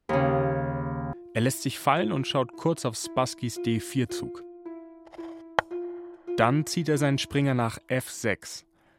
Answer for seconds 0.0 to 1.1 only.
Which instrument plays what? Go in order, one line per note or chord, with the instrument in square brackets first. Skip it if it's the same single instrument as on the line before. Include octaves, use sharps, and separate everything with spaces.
[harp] D#2 C#3